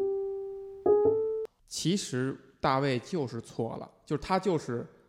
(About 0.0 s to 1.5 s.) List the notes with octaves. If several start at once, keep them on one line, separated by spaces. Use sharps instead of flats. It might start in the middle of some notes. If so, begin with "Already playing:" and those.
Already playing: G4
G#4
A4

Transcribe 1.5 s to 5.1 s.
其实大卫就是错了，就是他就是